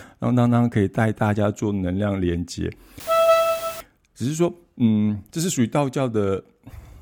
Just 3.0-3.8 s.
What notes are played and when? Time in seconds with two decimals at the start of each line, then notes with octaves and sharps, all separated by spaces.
3.10 E5
3.29 E5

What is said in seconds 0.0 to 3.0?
让当当可以带大家做能量连接。